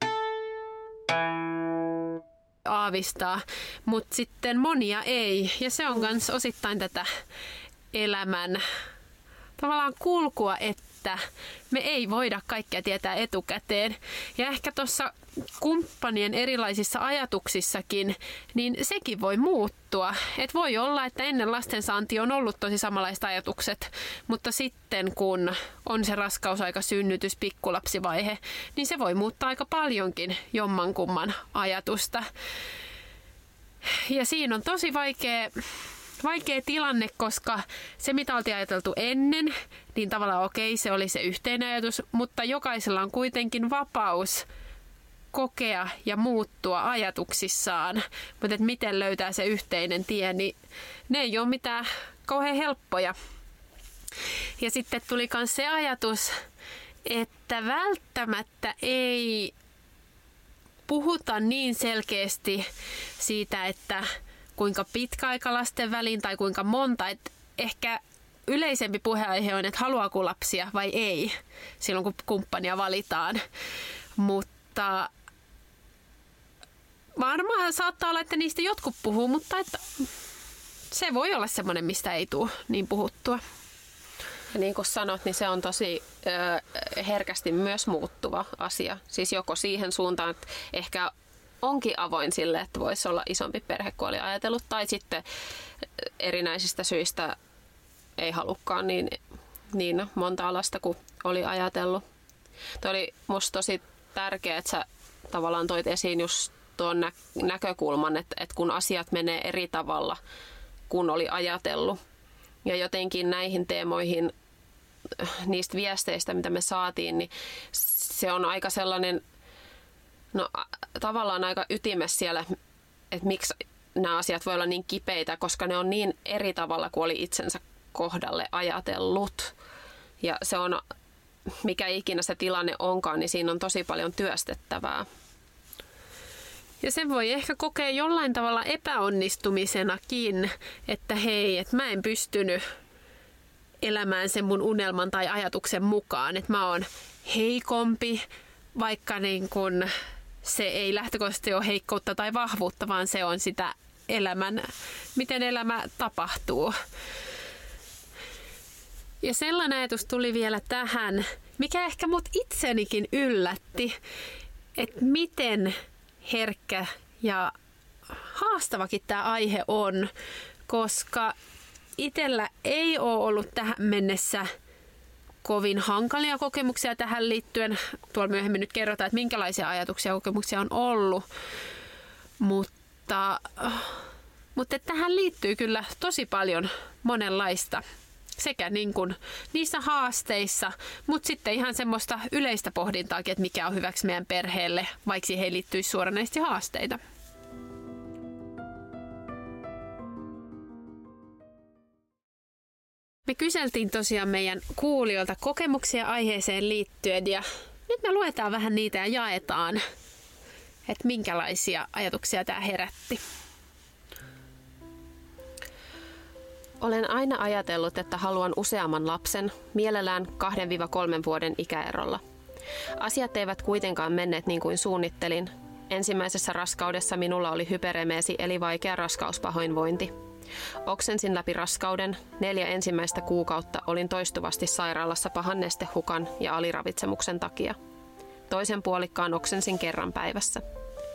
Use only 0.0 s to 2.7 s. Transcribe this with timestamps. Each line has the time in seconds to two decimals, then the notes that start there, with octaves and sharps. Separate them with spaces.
0.02 A4
1.09 E3